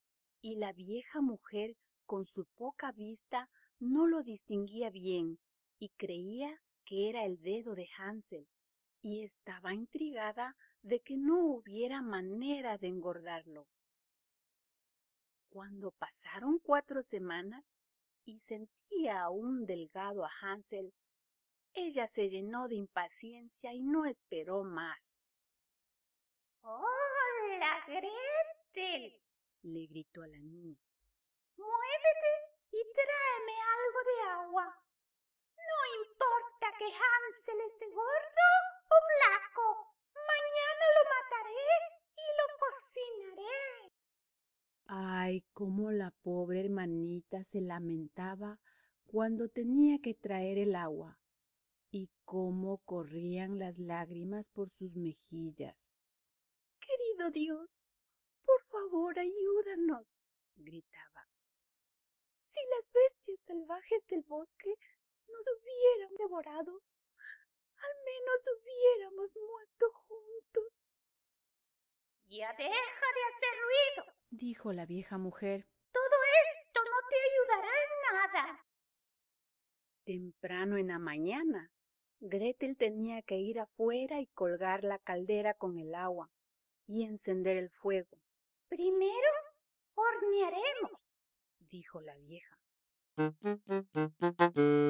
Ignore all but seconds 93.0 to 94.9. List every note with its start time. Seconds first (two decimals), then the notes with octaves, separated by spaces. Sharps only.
93.18 D#3
93.44 G#3
93.70 G3
93.96 D#3
94.22 F3
94.40 F3
94.57 D3